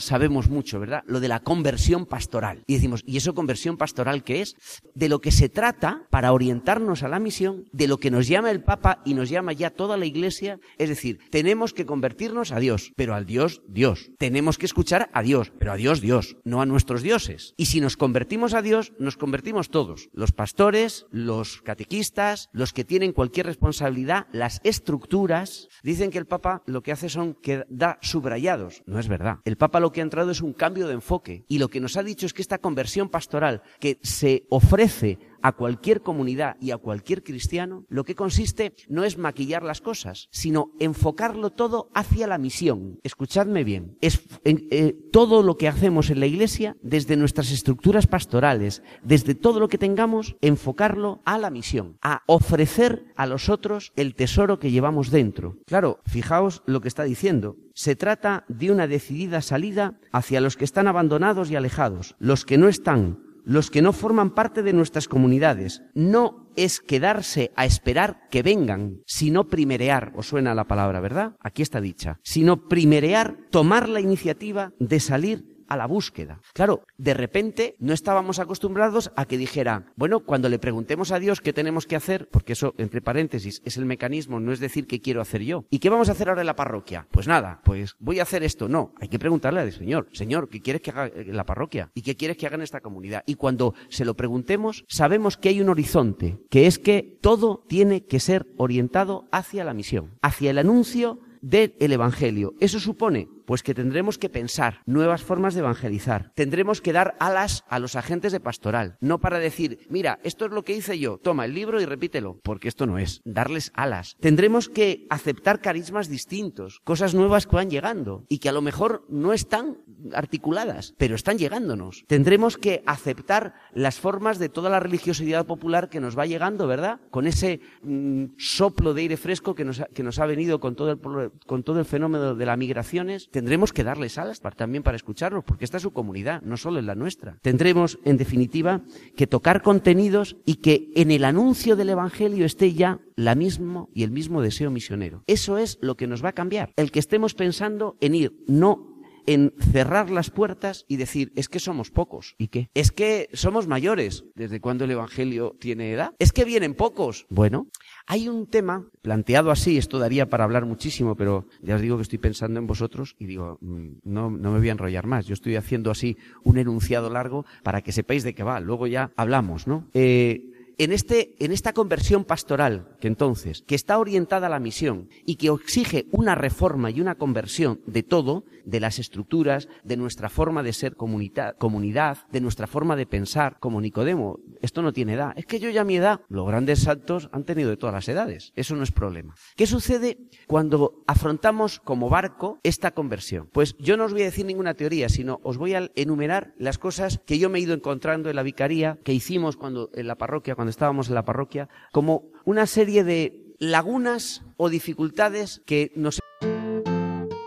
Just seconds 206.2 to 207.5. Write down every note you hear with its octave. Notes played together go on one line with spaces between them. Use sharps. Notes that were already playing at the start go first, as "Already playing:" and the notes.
Already playing: D5
A2 F3 A3
G2 F3 C4 A4
A#4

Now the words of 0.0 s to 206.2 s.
sabemos mucho, ¿verdad? Lo de la conversión pastoral. Y decimos, ¿y eso conversión pastoral qué es? De lo que se trata para orientarnos a la misión, de lo que nos llama el Papa y nos llama ya toda la Iglesia. Es decir, tenemos que convertirnos a Dios, pero al Dios, Dios. Tenemos que escuchar a Dios, pero a Dios, Dios, no a nuestros dioses. Y si nos convertimos a Dios, nos convertimos todos. Los pastores, los catequistas, los que tienen cualquier responsabilidad, las estructuras. Dicen que el Papa lo que hace son que da subrayados. No es verdad. El Papa lo que ha entrado es un cambio de enfoque y lo que nos ha dicho es que esta conversión pastoral que se ofrece a cualquier comunidad y a cualquier cristiano, lo que consiste no es maquillar las cosas, sino enfocarlo todo hacia la misión. Escuchadme bien, es eh, todo lo que hacemos en la iglesia, desde nuestras estructuras pastorales, desde todo lo que tengamos, enfocarlo a la misión, a ofrecer a los otros el tesoro que llevamos dentro. Claro, fijaos lo que está diciendo. Se trata de una decidida salida hacia los que están abandonados y alejados, los que no están los que no forman parte de nuestras comunidades. No es quedarse a esperar que vengan, sino primerear, os suena la palabra, ¿verdad? Aquí está dicha, sino primerear, tomar la iniciativa de salir a la búsqueda. Claro, de repente no estábamos acostumbrados a que dijera, bueno, cuando le preguntemos a Dios qué tenemos que hacer, porque eso, entre paréntesis, es el mecanismo, no es decir qué quiero hacer yo. ¿Y qué vamos a hacer ahora en la parroquia? Pues nada, pues voy a hacer esto. No, hay que preguntarle al Señor, Señor, ¿qué quieres que haga en la parroquia? ¿Y qué quieres que haga en esta comunidad? Y cuando se lo preguntemos, sabemos que hay un horizonte, que es que todo tiene que ser orientado hacia la misión, hacia el anuncio del Evangelio. Eso supone pues que tendremos que pensar nuevas formas de evangelizar. Tendremos que dar alas a los agentes de pastoral, no para decir, mira, esto es lo que hice yo, toma el libro y repítelo, porque esto no es, darles alas. Tendremos que aceptar carismas distintos, cosas nuevas que van llegando y que a lo mejor no están articuladas, pero están llegándonos. Tendremos que aceptar las formas de toda la religiosidad popular que nos va llegando, ¿verdad? Con ese mm, soplo de aire fresco que nos, ha, que nos ha venido con todo, el, con todo el fenómeno de las migraciones tendremos que darles alas también para escucharlos, porque esta es su comunidad, no solo es la nuestra. Tendremos, en definitiva, que tocar contenidos y que en el anuncio del Evangelio esté ya la mismo y el mismo deseo misionero. Eso es lo que nos va a cambiar. El que estemos pensando en ir, no en cerrar las puertas y decir, es que somos pocos. ¿Y qué? Es que somos mayores. ¿Desde cuándo el Evangelio tiene edad? Es que vienen pocos. Bueno, hay un tema planteado así, esto daría para hablar muchísimo, pero ya os digo que estoy pensando en vosotros y digo, mm, no, no me voy a enrollar más. Yo estoy haciendo así un enunciado largo para que sepáis de qué va. Luego ya hablamos, ¿no? Eh, en, este, en esta conversión pastoral, que entonces, que está orientada a la misión y que exige una reforma y una conversión de todo, de las estructuras, de nuestra forma de ser comunidad, de nuestra forma de pensar, como Nicodemo, esto no tiene edad. Es que yo ya mi edad, los grandes saltos han tenido de todas las edades. Eso no es problema. ¿Qué sucede cuando afrontamos como barco esta conversión? Pues yo no os voy a decir ninguna teoría, sino os voy a enumerar las cosas que yo me he ido encontrando en la vicaría, que hicimos cuando en la parroquia, cuando estábamos en la parroquia, como una serie de lagunas o dificultades que nos